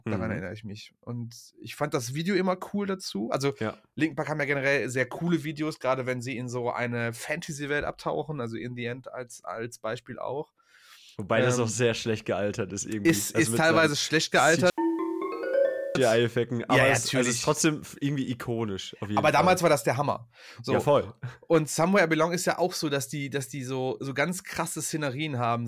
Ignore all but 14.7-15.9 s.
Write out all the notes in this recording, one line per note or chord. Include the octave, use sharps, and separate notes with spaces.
E4
F#4
G4
A#4
C5
C#5
D#5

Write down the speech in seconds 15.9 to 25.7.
CGI-Effekten, aber Ja, ja, es, also natürlich. ist trotzdem irgendwie ikonisch. Auf jeden Aber Fall. damals war das der Hammer. So. Ja, voll. Und Somewhere I Belong ist ja auch so, dass die, dass die so, so ganz krasse Szenerien haben.